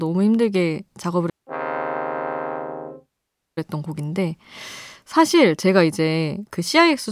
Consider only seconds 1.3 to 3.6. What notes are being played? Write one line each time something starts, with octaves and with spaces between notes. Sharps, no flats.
D#2 C#3 C4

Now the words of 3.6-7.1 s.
했던 곡인데 사실 제가 이제 그 CIX